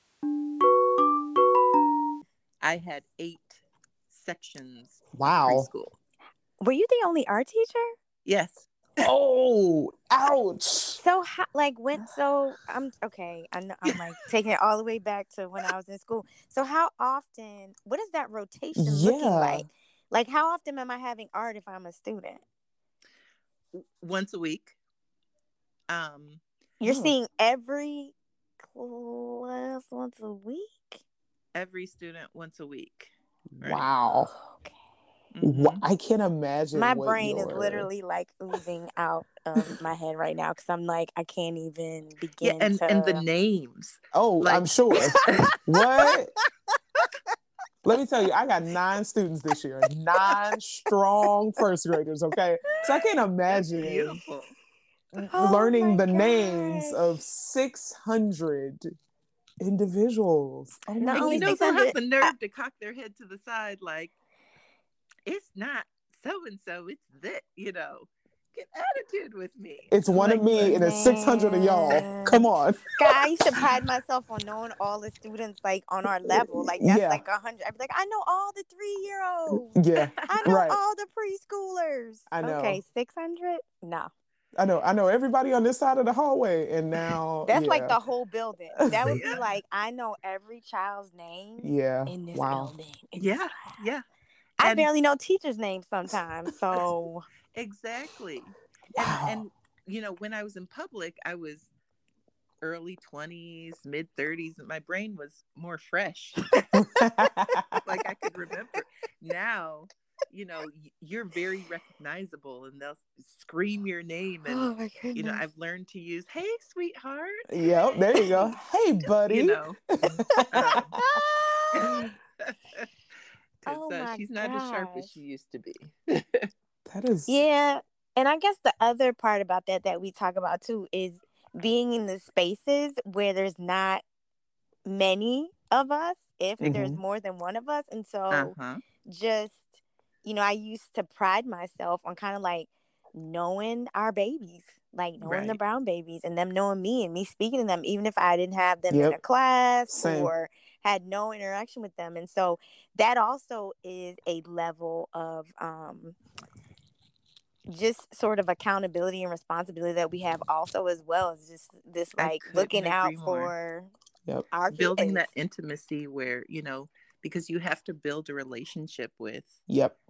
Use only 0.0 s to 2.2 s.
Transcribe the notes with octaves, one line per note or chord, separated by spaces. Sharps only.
D4
F#4 B4 C#6
D4 D6
F#4 B4 C#6
B5
D4 A#5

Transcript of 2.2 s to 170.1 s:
I had eight sections. Wow. Preschool. were you the only art teacher? Yes. Oh, ouch. So how like when so I'm okay. I know I'm like taking it all the way back to when I was in school. So how often? What is that rotation looking like? Like how often am I having art if I'm a student? Once a week. Um, You're Oh. seeing every class once a week. every student once a week. Right. Wow. Okay. Wha- Mhm. I can't imagine. My what brain is literally like oozing out of my head right now because I'm like I can't even begin. Yeah, and to. and the names. Oh, like- I'm sure. what? Let me tell you, I got nine students this year, nine strong first graders. Okay, so I can't imagine beautiful. Oh learning my the names of six hundred individuals. Oh Not my And only you know goodness. they'll have the nerve to cock their head to the side like it's not so and so, it's that, you know. Get attitude with me. It's I'm one like, of me and it's six hundred of y'all. Come on. Guy, I used to pride myself on knowing all the students like on our level. Like that's Yeah. like a hundred. I'd be like, I know all the three year olds. Yeah, I know Right. all the preschoolers. I know. Okay, six hundred? No. I know. I know everybody on this side of the hallway, and now That's like the whole building. That would Yeah. be like I know every child's name yeah. in this Wow. building. in Yeah, class. yeah, I And- barely know teachers' names sometimes. So exactly. Wow. And and you know, when I was in public, I was early 20s, mid 30s, and my brain was more fresh. like I could remember. Now, you know, you're very recognizable and they'll scream your name and oh my goodness. you know, I've learned to use "Hey, sweetheart." Yep, there you go. Hey, buddy. You know, um, Oh 'cause, uh, my she's not as sharp as she used to be. that is Yeah. And I guess the other part about that that we talk about too is being in the spaces where there's not many of us, if there's Mhm. more than one of us. And so Uh-huh. just, you know, I used to pride myself on kind of like knowing our babies, like knowing the brown babies and them knowing me and me speaking to them, even if I didn't have them in a class Same. or had no interaction with them. And so that also is a level of um just sort of accountability and responsibility that we have also as well as just this like looking out for yep. our building kids. that intimacy where you know because you have to build a relationship with Yep.